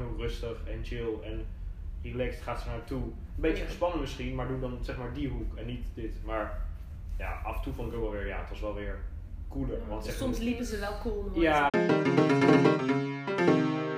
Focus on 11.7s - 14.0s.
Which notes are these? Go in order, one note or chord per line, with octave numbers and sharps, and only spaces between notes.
F3 G#3
D#3 G3
C#3 F3
C3 D#3
C#3
C#3 F3
D#3
C#3 F3
D#3 G3
C3
C#3
G3
F3
C3 D#3